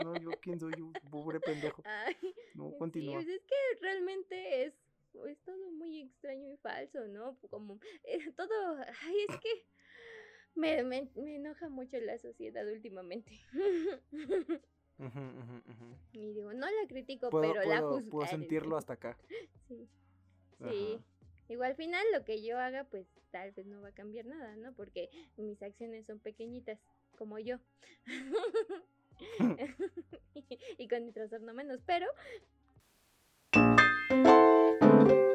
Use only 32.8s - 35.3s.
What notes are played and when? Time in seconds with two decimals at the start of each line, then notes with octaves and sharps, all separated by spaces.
33.53 A#1 E7
33.78 D#6 G6 A6 C7
34.10 C4
34.25 E4 A4 C5 F#5 A5 C6
34.81 D3 G#3 A3 B3 C4
35.06 G4 C5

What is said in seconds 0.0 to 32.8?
No, yo quién soy yo, pobre pendejo. Ay, No, sí, continúa. pues es que realmente es, es todo muy extraño y falso, ¿no? Como eh, todo, ay, es que me, me, me enoja mucho la sociedad últimamente. Y digo, no la critico, Puedo, pero la puedo, juzgaré. puedo sentirlo hasta acá. Sí. Sí. Ajá. Al final lo que yo haga, pues tal vez no va a cambiar nada, ¿no? Porque mis acciones son pequeñitas, como yo. y con mi trastorno menos, pero